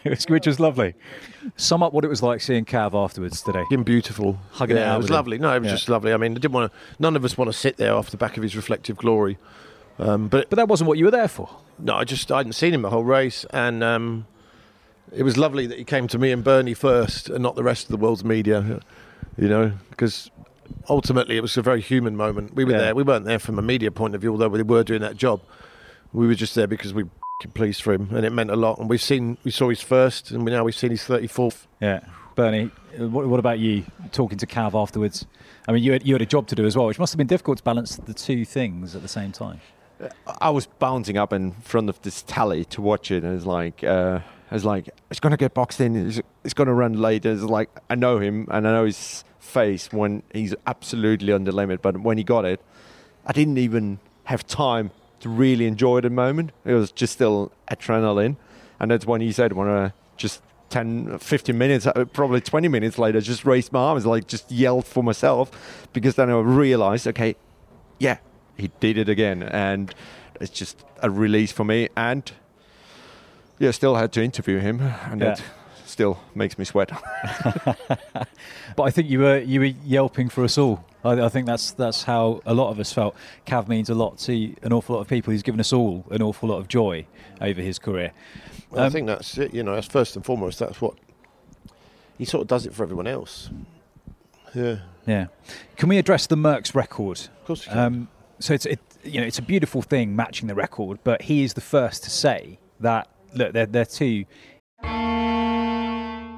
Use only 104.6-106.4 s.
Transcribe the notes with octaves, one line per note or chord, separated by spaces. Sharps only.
D#2 A3 A#3 C#6 C7